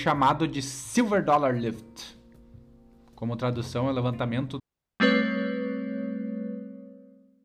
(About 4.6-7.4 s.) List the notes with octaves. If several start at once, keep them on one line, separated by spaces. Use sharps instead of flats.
G3 A3 C4 B4 C#5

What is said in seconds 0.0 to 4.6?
chamado de Silver Dollar Lift. Como tradução é levantamento